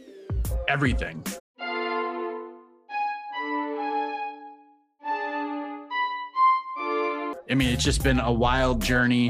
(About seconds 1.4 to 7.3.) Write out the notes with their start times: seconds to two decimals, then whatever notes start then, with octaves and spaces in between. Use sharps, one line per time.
1.61 B3 F4 A4 F5
2.91 G#5
3.33 D4 A4 B5
3.77 G#5
5.05 D4 G#4 A5
5.91 B5
6.35 C6
6.77 D4 F4 A4 D6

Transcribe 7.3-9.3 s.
I mean, it's just been a wild journey.